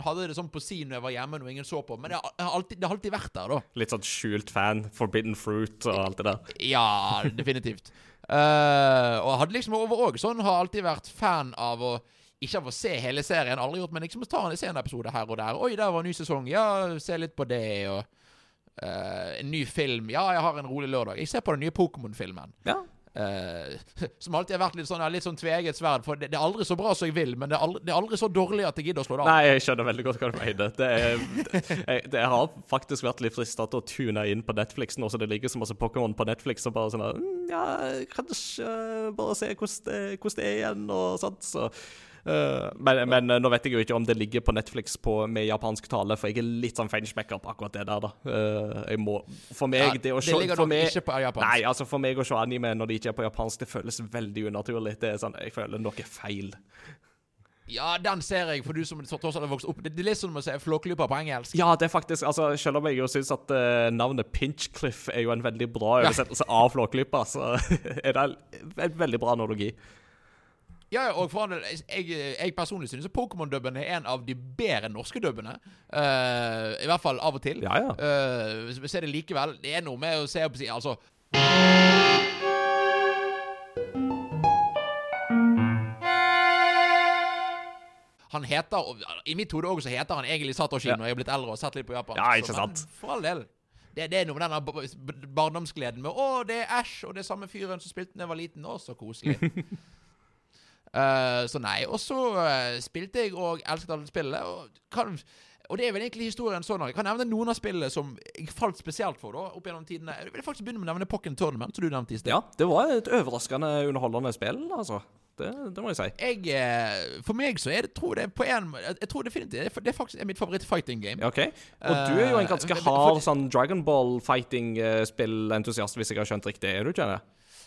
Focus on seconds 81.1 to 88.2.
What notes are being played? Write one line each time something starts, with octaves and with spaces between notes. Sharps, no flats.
C#3 F4 G#4
F#3
G4
G4 C#5 G5
B4
C4
A5
D#3
G#5
D5
F#5
A#3
A2
F4 F#5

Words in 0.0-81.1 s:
hadde det sånn på si når jeg var hjemme når ingen så på. Men det har, alltid, det har alltid vært der, da. Litt sånn skjult fan. Forbidden fruit og alt det der. Ja, definitivt. uh, og jeg hadde liksom over òg sånn, har alltid vært fan av å ikke av å se hele serien, aldri gjort, men liksom ta en, se en episode her og der. Oi, der var en ny sesong. Ja, se litt på det, og eh, en ny film Ja, jeg har en rolig lørdag. Jeg ser på den nye Pokémon-filmen. Ja. Uh, som alltid har vært litt sånn, litt sånn tveegget sverd. For det, det er aldri så bra som jeg vil, men det er aldri, det er aldri så dårlig at jeg gidder å slå det av. Nei, jeg skjønner veldig godt hva du mener. Det, er, jeg, det har faktisk vært litt frista til å tune inn på Netflix nå som det ligger så masse Pokémon på Netflix, og bare sånn mm, Ja, kanskje bare se hvordan det, hvordan det er igjen, og sånt. Så Uh, men, men, nå vet jeg jo ikke om det ligger på Netflix på, med japansk tale, for jeg er litt sånn feinschmecker på akkurat det der, da. Uh, jeg må For meg, det å det ligger nok meg, ikke på japansk. Nei, altså for meg å se anime når det ikke er på japansk, det føles veldig unaturlig. Det er sånn, Jeg føler noe feil. Ja, den ser jeg, for du som tross alt har vokst opp. Det det er litt som å se Flåklypa på engelsk. Ja, det er faktisk altså, Selv om jeg jo syns at uh, navnet Pinchcliff er jo en veldig bra oversettelse av Flåklypa, så er det en veldig bra analogi. Ja, og for jeg, jeg personlig synes Pokémon-dubben er en av de bedre norske dubbene. Uh, I hvert fall av og til. Ja, ja. Uh, så er det likevel Det er noe med å se opp Altså,